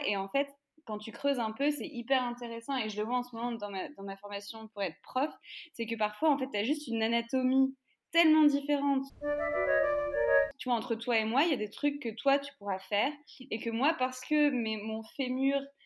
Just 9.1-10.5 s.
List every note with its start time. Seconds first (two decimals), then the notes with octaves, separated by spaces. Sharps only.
9.22 D4 D5
9.37 D5 E5
9.51 F#4 B4 D5 E5
9.66 C#5 D#5
9.81 F4 D5
9.96 D5
10.11 A#4 C#5 D5
10.26 C#5 D#5